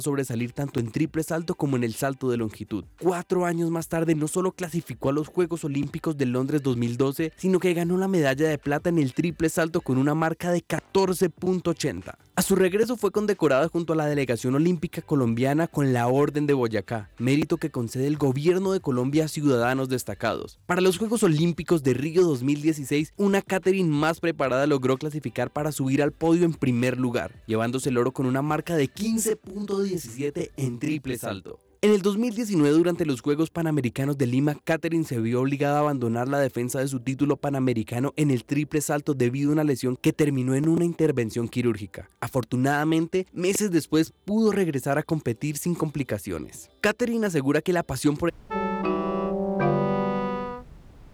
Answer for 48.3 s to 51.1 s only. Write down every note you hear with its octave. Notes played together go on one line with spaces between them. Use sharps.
F#3 G3 A4
E3 D#4 F#4
D3 B3 F4 F5